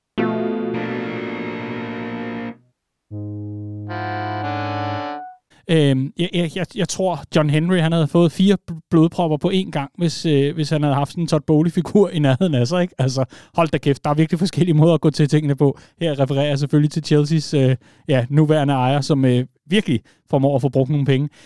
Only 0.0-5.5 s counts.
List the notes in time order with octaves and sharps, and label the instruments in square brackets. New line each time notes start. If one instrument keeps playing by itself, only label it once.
[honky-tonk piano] B2 F3 F4 [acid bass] A3
[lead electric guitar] A#3 D4
[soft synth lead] G#2
[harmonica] F3 E4 [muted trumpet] F#5
[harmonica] D3 C#4 D4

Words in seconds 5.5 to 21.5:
Øh, jeg, jeg, jeg tror, John Henry han havde fået fire blodpropper på én gang, hvis, øh, hvis han havde haft en Todd Bowley-figur i nærheden af sig. Ikke? Altså, hold da kæft, der er virkelig forskellige måder at gå til tingene på. Her refererer jeg selvfølgelig til Chelseas øh, ja, nuværende ejer, som øh, virkelig formår at få brugt nogle penge.